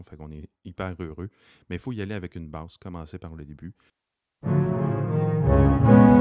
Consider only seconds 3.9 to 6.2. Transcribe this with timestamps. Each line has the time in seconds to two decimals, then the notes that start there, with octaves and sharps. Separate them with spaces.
4.43 G#2 D3 F3 F#3 A3
4.74 A2 C#3 F3
5.10 D#3
5.42 C#2 G2 C#3 C#4
5.81 F1 E2 A#2 G#3 B3 C#4